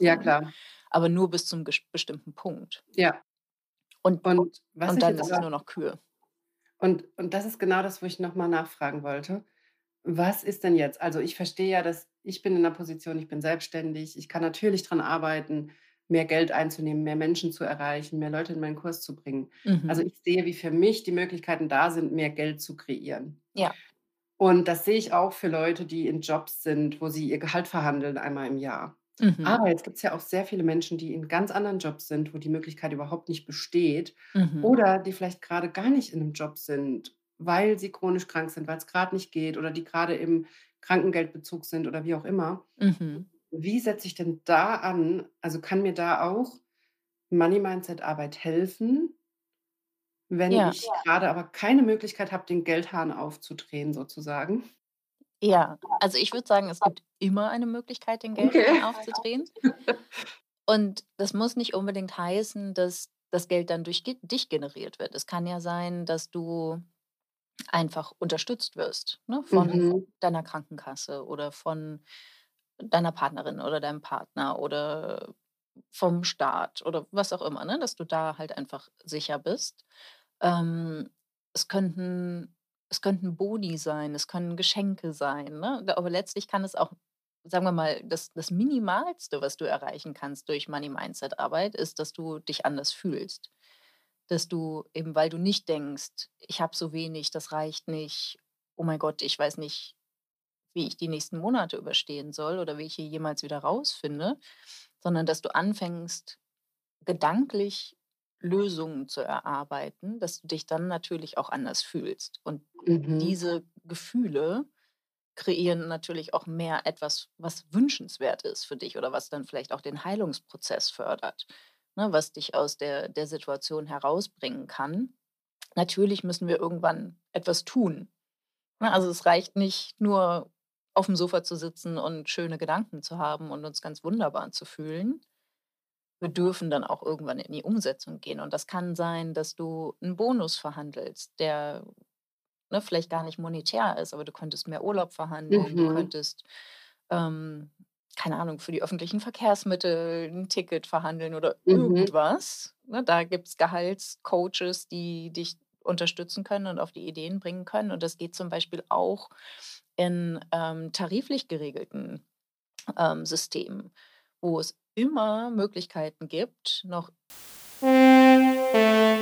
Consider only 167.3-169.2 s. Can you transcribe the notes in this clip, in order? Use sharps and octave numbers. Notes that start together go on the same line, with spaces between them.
C4
A3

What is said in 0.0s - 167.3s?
Ja, klar. Aber nur bis zum bestimmten Punkt. Ja. Und, und, und dann ist es nur noch Kühe. Und, und das ist genau das, wo ich nochmal nachfragen wollte was ist denn jetzt? Also ich verstehe ja, dass ich bin in einer Position, ich bin selbstständig, ich kann natürlich daran arbeiten, mehr Geld einzunehmen, mehr Menschen zu erreichen, mehr Leute in meinen Kurs zu bringen. Mhm. Also ich sehe, wie für mich die Möglichkeiten da sind, mehr Geld zu kreieren. Ja. Und das sehe ich auch für Leute, die in Jobs sind, wo sie ihr Gehalt verhandeln einmal im Jahr. Mhm. Aber jetzt gibt es ja auch sehr viele Menschen, die in ganz anderen Jobs sind, wo die Möglichkeit überhaupt nicht besteht mhm. oder die vielleicht gerade gar nicht in einem Job sind weil sie chronisch krank sind, weil es gerade nicht geht oder die gerade im Krankengeldbezug sind oder wie auch immer. Mhm. Wie setze ich denn da an? Also kann mir da auch Money Mindset Arbeit helfen, wenn ja. ich gerade aber keine Möglichkeit habe, den Geldhahn aufzudrehen sozusagen? Ja, also ich würde sagen, es gibt immer eine Möglichkeit, den Geldhahn okay. aufzudrehen. Und das muss nicht unbedingt heißen, dass das Geld dann durch dich generiert wird. Es kann ja sein, dass du einfach unterstützt wirst ne, von mhm. deiner Krankenkasse oder von deiner Partnerin oder deinem Partner oder vom Staat oder was auch immer, ne? dass du da halt einfach sicher bist. Ähm, es könnten es könnten Boni sein, es können Geschenke sein, ne? aber letztlich kann es auch, sagen wir mal, das, das Minimalste, was du erreichen kannst durch Money-Mindset-Arbeit, ist, dass du dich anders fühlst. Dass du eben, weil du nicht denkst, ich habe so wenig, das reicht nicht, oh mein Gott, ich weiß nicht, wie ich die nächsten Monate überstehen soll oder wie ich hier jemals wieder rausfinde, sondern dass du anfängst, gedanklich Lösungen zu erarbeiten, dass du dich dann natürlich auch anders fühlst. Und mhm. diese Gefühle kreieren natürlich auch mehr etwas, was wünschenswert ist für dich oder was dann vielleicht auch den Heilungsprozess fördert, ne, was dich aus der, der Situation herausbringen kann. Natürlich müssen wir irgendwann etwas tun. Ne, also es reicht nicht nur auf dem Sofa zu sitzen und schöne Gedanken zu haben und uns ganz wunderbar zu fühlen, wir dürfen dann auch irgendwann in die Umsetzung gehen. Und das kann sein, dass du einen Bonus verhandelst, der ne, vielleicht gar nicht monetär ist, aber du könntest mehr Urlaub verhandeln, mhm. du könntest, ähm, keine Ahnung, für die öffentlichen Verkehrsmittel ein Ticket verhandeln oder mhm. irgendwas. Ne, da gibt es Gehaltscoaches, die dich unterstützen können und auf die Ideen bringen können. Und das geht zum Beispiel auch in ähm, tariflich geregelten ähm, Systemen, wo es immer Möglichkeiten gibt, noch